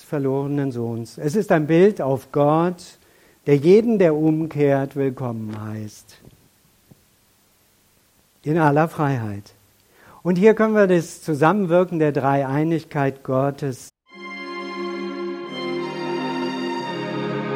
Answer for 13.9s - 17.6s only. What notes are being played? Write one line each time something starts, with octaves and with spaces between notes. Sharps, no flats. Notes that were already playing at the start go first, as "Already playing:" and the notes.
G3 C#4 F4 C6
D#3 G3 C4 F4 C6
A#5
C#3 F3 G#3 D#4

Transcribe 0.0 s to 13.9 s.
verlorenen Sohns. Es ist ein Bild auf Gott, der jeden, der umkehrt, willkommen heißt. In aller Freiheit. Und hier können wir das Zusammenwirken der Dreieinigkeit Gottes